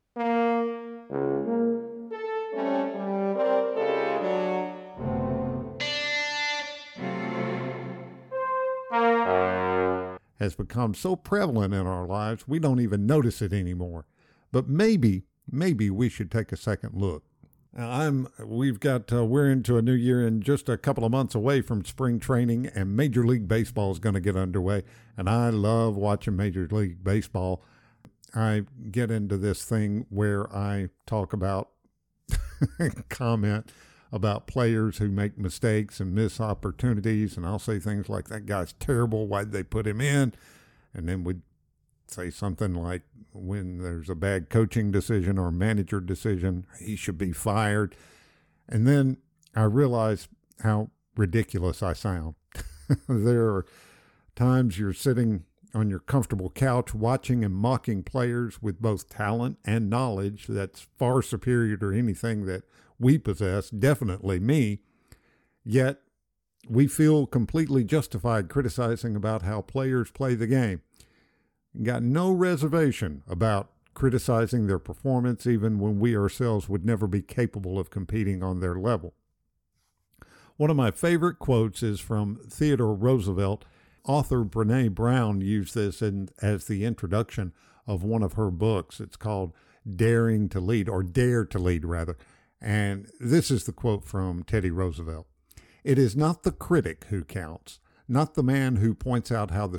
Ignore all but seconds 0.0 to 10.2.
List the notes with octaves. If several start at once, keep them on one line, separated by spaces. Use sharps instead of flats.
A#3
C#2
A#3
A4
G3 A3 C4 C#4
G3
C4 A#4 D5
C#3 G#3 F4 G4 A4
F#3 D4
F#1 D2 C3 A3 B3 C4
D4
C3 F#3 A3 C4 F4 A4
C5
A#3
F#2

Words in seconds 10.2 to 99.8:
has become so prevalent in our lives, we don't even notice it anymore. But maybe, maybe we should take a second look. I'm we've got uh, we're into a new year and just a couple of months away from spring training and Major League Baseball is going to get underway and I love watching Major League Baseball. I get into this thing where I talk about comment about players who make mistakes and miss opportunities and I'll say things like that guy's terrible why'd they put him in and then we'd say something like when there's a bad coaching decision or manager decision, he should be fired. And then I realize how ridiculous I sound. there are times you're sitting on your comfortable couch watching and mocking players with both talent and knowledge that's far superior to anything that we possess, definitely me. Yet we feel completely justified criticizing about how players play the game got no reservation about criticizing their performance, even when we ourselves would never be capable of competing on their level. One of my favorite quotes is from Theodore Roosevelt. Author Brene Brown used this in, as the introduction of one of her books. It's called Daring to Lead, or Dare to Lead, rather. And this is the quote from Teddy Roosevelt It is not the critic who counts, not the man who points out how the